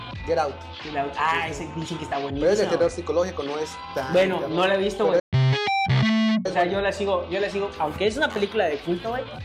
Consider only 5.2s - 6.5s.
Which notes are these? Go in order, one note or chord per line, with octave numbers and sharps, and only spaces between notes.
C3
G#4
G5
C2
A3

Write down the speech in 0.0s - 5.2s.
Get Out. La- ah, ese dicen que está Pero es de buenísimo. terror psicológico, no es tan. Bueno, no la he visto, güey.